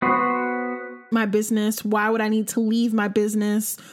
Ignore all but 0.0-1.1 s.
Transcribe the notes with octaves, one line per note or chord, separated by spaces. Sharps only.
B3 F#4 C5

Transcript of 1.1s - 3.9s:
my business? Why would I need to leave my business?